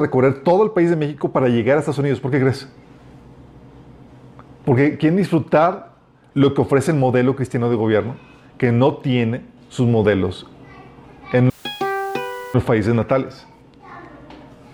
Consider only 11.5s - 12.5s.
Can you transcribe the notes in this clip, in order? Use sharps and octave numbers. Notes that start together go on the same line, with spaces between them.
G#5
G4
B4